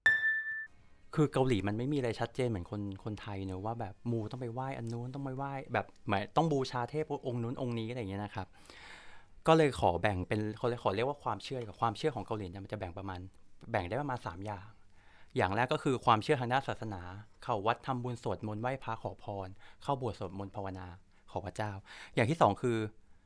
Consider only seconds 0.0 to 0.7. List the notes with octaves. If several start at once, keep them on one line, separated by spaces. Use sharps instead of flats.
A6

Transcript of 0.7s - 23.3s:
คือเกาหลีมันไม่มีอะไรชัดเจนเหมือนคนคนไทยเนอะว่าแบบมูต้องไปไหว้อันนู้นต้องไปไหว้แบบหมายต้องบูชาเทพองค์นู้นองค์นี้อะไรอย่างเงี้ยนะครับก็เลยขอแบ่งเป็นขอขอเรียกว่าความเชื่อกับความเชื่อของเกาหลีเนี่ยมันจะแบ่งประมาณแบ่งได้ประมาณสามอย่างอย่างแรกก็คือความเชื่อทางด้านศาสนาเข้าวัดทำบุญสวดมนต์ไหว้พระขอพรเข้าโบสถ์สวดมนต์ภาวนาขอพระเจ้าอย่างที่สองคือ